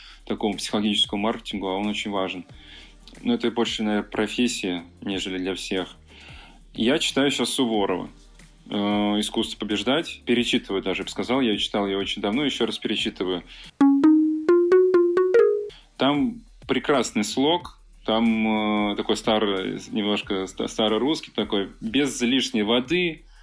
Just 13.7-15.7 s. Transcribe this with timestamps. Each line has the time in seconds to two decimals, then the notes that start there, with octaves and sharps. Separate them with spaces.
13.81 C#4
14.04 D#4
14.49 F4
14.72 F#4
14.94 F4
15.17 F#4
15.34 A#4
15.39 G#4